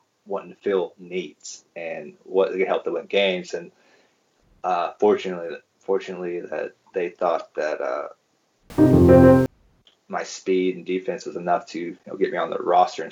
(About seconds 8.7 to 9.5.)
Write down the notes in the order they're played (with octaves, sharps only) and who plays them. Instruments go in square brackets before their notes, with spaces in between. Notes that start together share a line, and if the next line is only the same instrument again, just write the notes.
[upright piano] C3 D#4
F2
C3 C4
C4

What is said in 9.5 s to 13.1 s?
my speed and defense was enough to you know, get me on the roster in